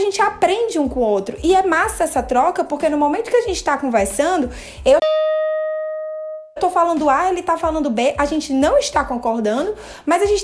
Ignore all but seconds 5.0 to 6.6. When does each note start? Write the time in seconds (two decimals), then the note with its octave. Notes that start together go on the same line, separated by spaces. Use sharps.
5.02 D#5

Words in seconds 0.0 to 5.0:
gente aprende um com o outro. E é massa essa troca, porque no momento que a gente tá conversando, eu